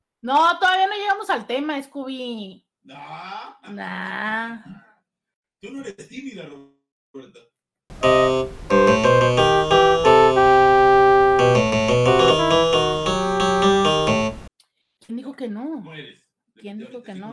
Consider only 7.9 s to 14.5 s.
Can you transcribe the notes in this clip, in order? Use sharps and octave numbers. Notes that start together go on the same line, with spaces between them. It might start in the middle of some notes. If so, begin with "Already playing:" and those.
C3 D#5
G2 C5
A2
B2 C5
B2
D#3 G4
E3 G4
C3 A4
G4
B2
A2
A2
B2
C3 F#4
E3
D#3
E4
E3
D#3 F#4
F#3 G4
F#3
G3
D#3
A2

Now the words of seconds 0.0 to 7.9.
No, todavía no llegamos al tema, Scooby. No. Nah. Tú no eres tímida, Roberta.